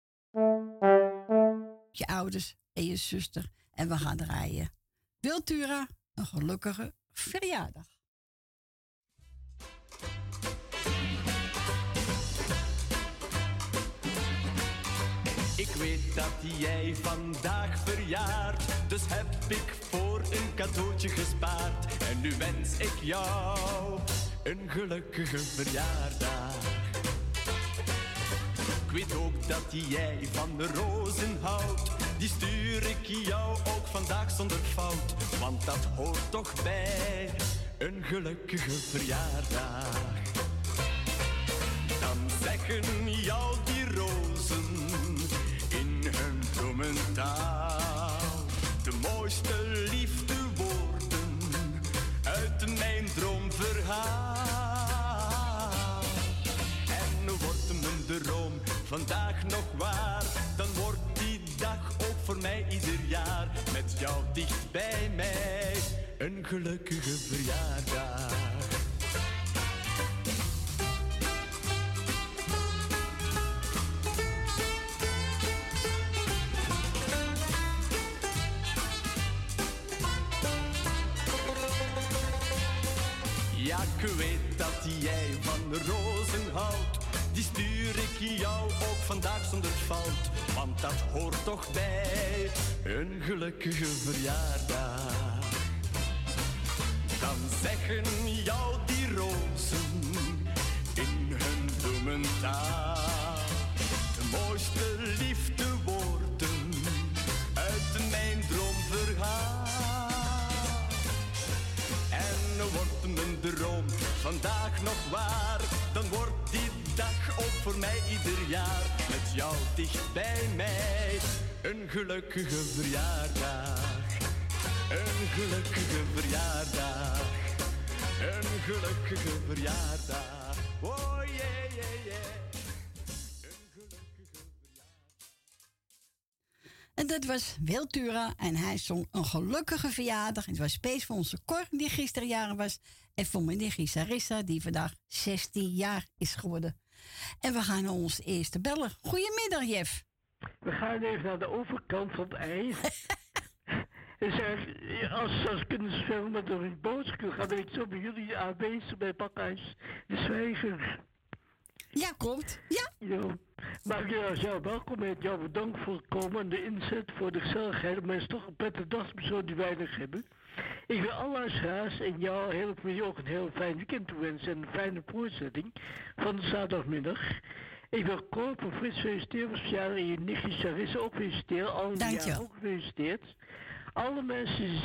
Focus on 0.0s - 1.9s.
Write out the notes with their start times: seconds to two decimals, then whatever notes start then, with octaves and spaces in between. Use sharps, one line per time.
0.36 A3
0.82 G3
1.29 A3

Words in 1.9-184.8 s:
je ouders en je zuster. En we gaan draaien. Wiltura, een gelukkige verjaardag. Ik weet dat jij vandaag verjaart, dus heb ik voor een cadeautje gespaard. En nu wens ik jou een gelukkige verjaardag. Ik weet ook dat jij van de rozen houdt, die stuur ik jou ook vandaag zonder fout. Want dat hoort toch bij een gelukkige verjaardag. Dan zeggen jou een gelukkige verjaardag. Ja, ik weet dat jij van rozen houdt. Die stuur ik jou ook vandaag zonder fout. Want dat hoort toch bij een gelukkige verjaardag. Dan zeggen jou die rozen in hun bloementaal. De mooiste liefdewoorden uit mijn droomverhaal. En wordt mijn droom vandaag nog waar, dan wordt die dag ook voor mij ieder jaar. Met jou dicht bij mij, een gelukkige verjaardag. Een gelukkige verjaardag. Een gelukkige verjaardag. Oh yeah, yeah, yeah. Een gelukkige verjaardag. En dat was Wiltura en hij zong een gelukkige verjaardag. Het was space voor onze Cor die gisteren jaren was. En voor mijn nichtje Sarissa die vandaag 16 jaar is geworden. En we gaan naar ons eerste bellen. Goedemiddag Jef. We gaan even naar de overkant van het ijs. en zeg, als, als kunnen filmen door een gaan, dan ben ik zo bij jullie aanwezig bij Pakhuis de Zwijger. Ja, klopt. Ja. Ja. Maar ja, ja, welkom en jou bedankt voor het komen en de inzet voor de gezelligheid. Maar het is toch een prettige dag zo die weinig hebben. Ik wil alle luisteraars en jou heel familie ook een heel fijn weekend toewensen en een fijne voorzetting van de zaterdagmiddag. Ik wil Cor van Frits feliciteren voor verjaardag en je nichtje Charisse ook feliciteren. Je jaren wel. ook gefeliciteerd. Alle mensen die